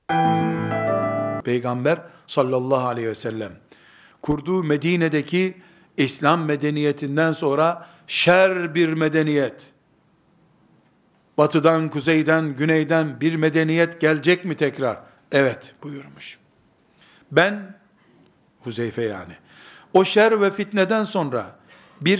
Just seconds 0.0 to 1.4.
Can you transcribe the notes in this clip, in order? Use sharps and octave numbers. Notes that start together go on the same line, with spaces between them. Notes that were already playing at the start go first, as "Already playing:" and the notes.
E3 G5
A2
A2
A2
D3 E5
G3 D5
D3 E5
D3